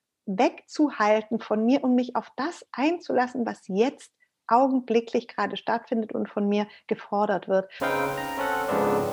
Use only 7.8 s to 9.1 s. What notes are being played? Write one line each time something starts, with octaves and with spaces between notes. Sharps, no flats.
C#3 C4 D#4 B4 F5 G5
A#5
C4 C#4 A4 F#5
F2 G#2 C#3 B3 C4 D4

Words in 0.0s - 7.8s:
wegzuhalten von mir und mich auf das einzulassen, was jetzt augenblicklich gerade stattfindet und von mir gefordert wird.